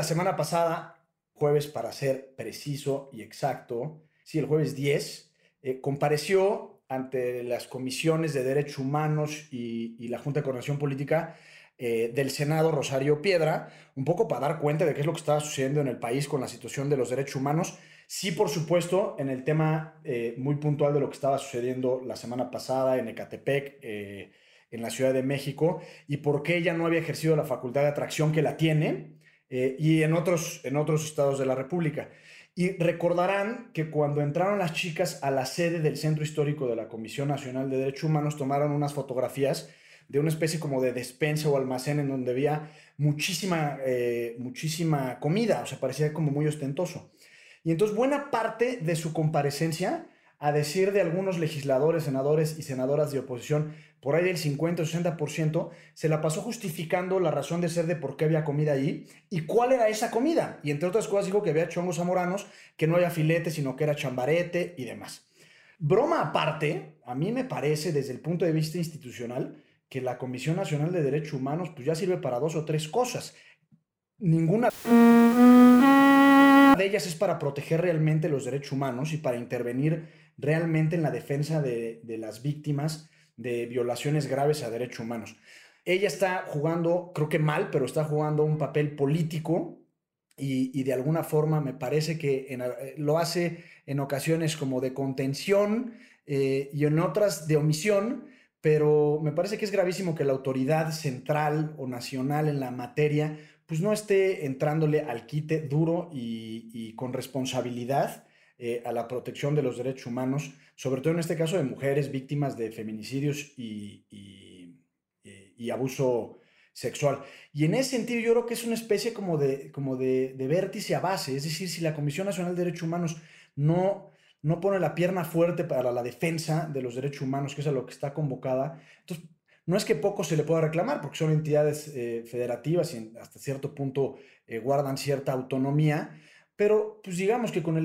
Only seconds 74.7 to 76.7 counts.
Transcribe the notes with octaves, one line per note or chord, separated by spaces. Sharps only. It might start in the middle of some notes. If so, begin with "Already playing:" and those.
A#3
B3
C#4